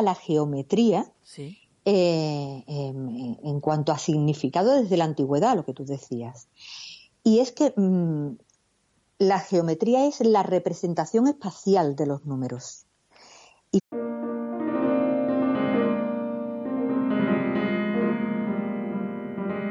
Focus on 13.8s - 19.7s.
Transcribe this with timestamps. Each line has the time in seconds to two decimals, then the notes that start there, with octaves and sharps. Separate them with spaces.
13.92 A#3 D4
14.23 A#3 D4
14.52 F4
14.60 D#4
14.67 D4
14.75 C4 D#4
14.82 A#3 D4
15.28 C4
15.42 D4
15.55 G#3 C4
15.73 A#3 D4
16.65 C4
16.78 A#3
16.89 G#3 C4
17.10 G#3
17.19 G3
17.27 F3 G#3
17.55 F3 G#3
17.94 A#3
18.01 F3 G#3
18.46 G3
18.83 F3
18.92 G3
19.38 G3
19.49 G#3